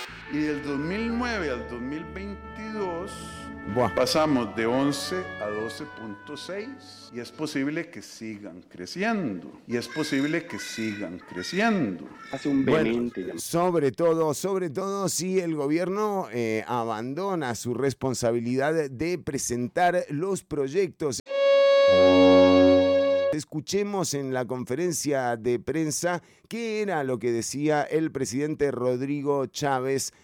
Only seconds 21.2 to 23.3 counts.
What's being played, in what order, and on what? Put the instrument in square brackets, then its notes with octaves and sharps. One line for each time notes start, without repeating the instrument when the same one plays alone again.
[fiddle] C#5
[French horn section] F#2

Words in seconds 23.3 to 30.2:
Escuchemos en la conferencia de prensa qué era lo que decía el presidente Rodrigo Chávez